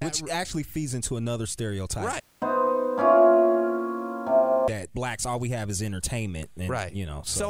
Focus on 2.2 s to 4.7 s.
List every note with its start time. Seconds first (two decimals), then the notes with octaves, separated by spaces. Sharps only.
2.42 B3 D#4 C5
2.97 A#3 C#4 E4 F4
4.26 C3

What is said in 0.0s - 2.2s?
Which actually feeds into another stereotype Right.